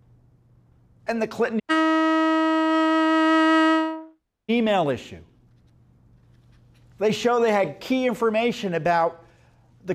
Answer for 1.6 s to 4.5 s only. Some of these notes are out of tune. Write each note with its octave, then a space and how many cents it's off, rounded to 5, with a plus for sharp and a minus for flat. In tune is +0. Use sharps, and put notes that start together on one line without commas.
D#4 +45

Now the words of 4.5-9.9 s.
email issue. They show they had key information about the